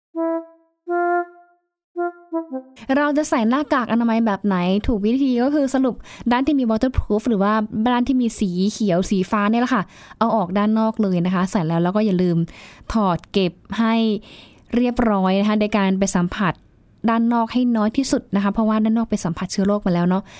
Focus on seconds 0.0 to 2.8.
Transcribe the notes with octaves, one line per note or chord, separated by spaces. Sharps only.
E4
F4
F4
E4
C4